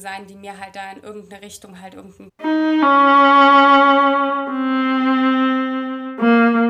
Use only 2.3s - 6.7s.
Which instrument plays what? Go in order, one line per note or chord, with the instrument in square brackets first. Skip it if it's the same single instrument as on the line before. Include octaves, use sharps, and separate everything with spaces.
[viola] D#4
C#4
C4
A#3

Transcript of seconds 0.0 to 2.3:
sein, die mir halt da in irgendeine Richtung halt irgendein